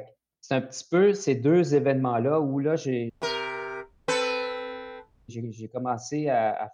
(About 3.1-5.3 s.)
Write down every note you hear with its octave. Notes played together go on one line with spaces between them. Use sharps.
C3 A#4
C4 A4 B4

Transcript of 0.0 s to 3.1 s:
que c'est un petit peu ces deux événements-là où là, j'ai